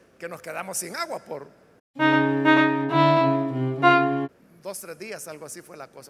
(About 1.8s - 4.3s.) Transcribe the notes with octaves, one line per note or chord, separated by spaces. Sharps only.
C#3 D#4
D#4
D3 E4
C#3
C3
C#3 F4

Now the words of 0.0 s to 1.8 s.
que nos quedamos sin agua por